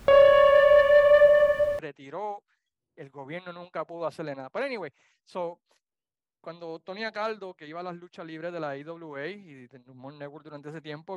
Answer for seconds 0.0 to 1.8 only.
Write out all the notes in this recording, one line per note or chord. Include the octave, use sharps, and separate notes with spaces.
C#5 D5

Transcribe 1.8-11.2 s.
retiró, el gobierno nunca pudo hacerle nada. Pero anyway, so, cuando Tony Acaldo, que iba a las luchas libres de la IWA y de Humor Network durante ese tiempo,